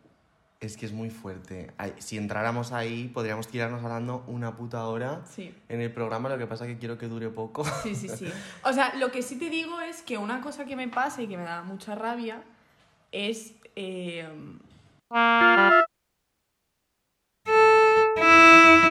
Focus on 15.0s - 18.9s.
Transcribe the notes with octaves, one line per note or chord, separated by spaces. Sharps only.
A#3
F4
G3
E5
A4
E4